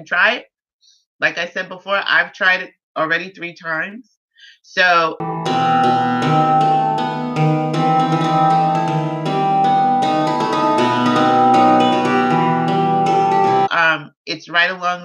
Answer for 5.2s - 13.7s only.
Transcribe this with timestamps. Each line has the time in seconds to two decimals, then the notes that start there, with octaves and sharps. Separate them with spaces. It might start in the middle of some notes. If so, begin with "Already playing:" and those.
Already playing: E3 A3 G4 A4
5.46 B2 C4
5.84 B2
6.22 D#3 C4
6.61 A3
6.98 B3
7.36 D#3
7.74 E3 C4
8.00 C4
8.12 E3
8.21 C4 D#4
8.50 A3 D#4
8.75 E4
8.88 D#3
9.26 G3 C4
9.64 B3
10.02 A3 D#4
10.27 E4
10.40 A3
10.53 D#4
10.78 B2 B3
11.06 D#4
11.16 B3 C4
11.54 F#3 D#4
11.80 B4
11.92 B2
12.05 G4
12.30 E3
12.68 G3
13.06 G3 A4
13.31 G4
13.44 C3 E4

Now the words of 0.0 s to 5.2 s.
and try it. Like I said before, I've tried it already three times. So